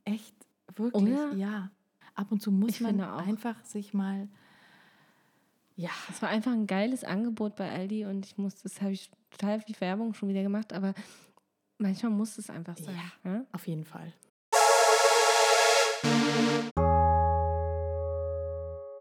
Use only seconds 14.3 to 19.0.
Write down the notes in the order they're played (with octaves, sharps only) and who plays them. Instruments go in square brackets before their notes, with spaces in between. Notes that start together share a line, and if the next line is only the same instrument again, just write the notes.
[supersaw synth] A4 A#4 C#5 E5 F5 G#5
D3 A#3
[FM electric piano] E2 [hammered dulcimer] G#4 C#5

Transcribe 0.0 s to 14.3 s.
Echt, wirklich, Oder? ja. Ab und zu muss Ich man einfach sich mal, ja, Es war einfach ein geiles Angebot bei Aldi und ich muss, das habe ich total viel Werbung schon wieder gemacht, aber manchmal muss es einfach sein. Ja. auf jeden Fall.